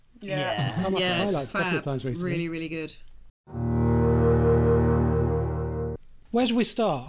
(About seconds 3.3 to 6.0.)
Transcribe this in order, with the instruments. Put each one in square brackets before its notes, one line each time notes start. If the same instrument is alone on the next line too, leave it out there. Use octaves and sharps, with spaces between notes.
[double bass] D#2 A#2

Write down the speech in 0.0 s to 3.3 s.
Yeah. It's come up Yeah, as it's highlights a couple of times recently. Really, really good.